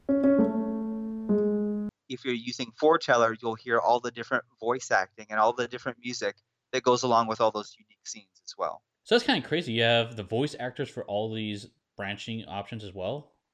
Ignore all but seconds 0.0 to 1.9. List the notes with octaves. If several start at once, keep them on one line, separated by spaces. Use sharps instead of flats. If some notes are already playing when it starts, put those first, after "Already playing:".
C#4
C#4
A3
G#3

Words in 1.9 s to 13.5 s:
if you're using forteller, you'll hear all the different voice acting and all the different music that goes along with all those unique scenes as well. So that's kind of crazy. You have the voice actors for all these branching options as well.